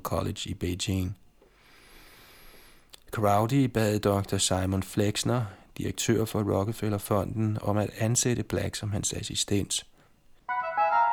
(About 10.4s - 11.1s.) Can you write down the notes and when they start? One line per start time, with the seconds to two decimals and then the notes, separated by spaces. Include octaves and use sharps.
10.49 F#5 B5
10.63 E5
10.77 E5 G#5
10.90 F5 A#5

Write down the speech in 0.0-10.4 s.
College i Beijing. Crowdy bad dr. Simon Flexner, direktør for Rockefeller-fonden, om at ansætte Black som hans assistent–